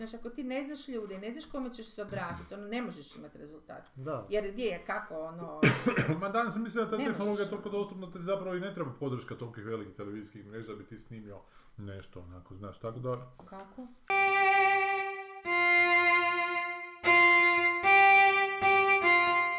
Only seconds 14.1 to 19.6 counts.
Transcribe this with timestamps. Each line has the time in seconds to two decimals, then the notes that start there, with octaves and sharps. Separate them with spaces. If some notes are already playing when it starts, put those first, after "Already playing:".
Already playing: G4
15.47 F4
17.05 F4
17.84 G4
18.62 G4
19.03 F4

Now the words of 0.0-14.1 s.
Znaš, ako ti ne znaš ljude, ne znaš kome ćeš se obratiti, ono ne možeš imati rezultat. Da. Jer gdje je, kako, ono... Ma danas mislim da ta tehnologija je toliko dostupna da ti zapravo i ne treba podrška tolikih velikih televizijskih mreža da bi ti snimio nešto onako, znaš, tako da, Kako?